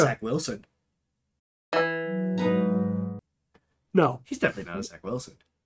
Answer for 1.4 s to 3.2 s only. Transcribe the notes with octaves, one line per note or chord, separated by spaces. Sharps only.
E3
F#3
G#2 D#4 B4 A#5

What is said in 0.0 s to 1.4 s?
Zach Wilson.